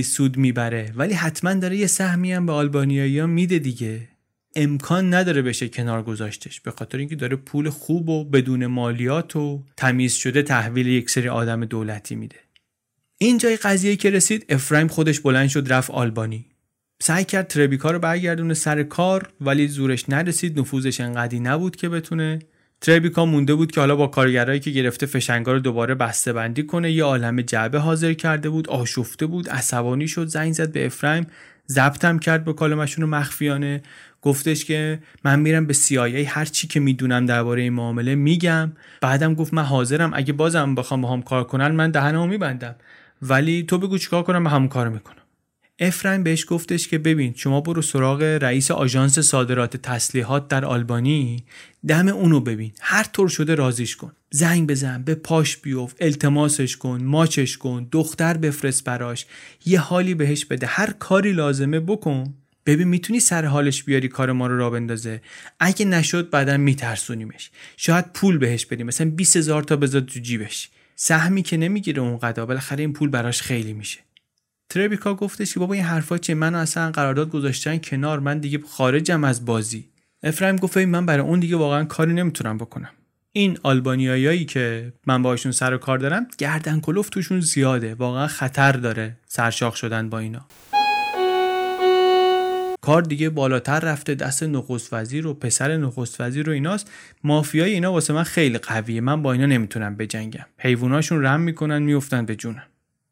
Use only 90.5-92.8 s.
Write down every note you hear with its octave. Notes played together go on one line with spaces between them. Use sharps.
G#5
F#4
F#4